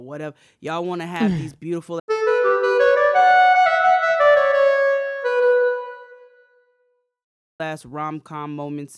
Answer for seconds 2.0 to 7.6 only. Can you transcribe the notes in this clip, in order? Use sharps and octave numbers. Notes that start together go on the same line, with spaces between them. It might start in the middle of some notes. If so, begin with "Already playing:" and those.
A4
B4
G4
B4
C#5
D5
F#5
F#5
E5
F#5
E5
D5
C#5
C#5
B4
B4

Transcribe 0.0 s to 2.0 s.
whatever. Y'all want to have mm. these beautiful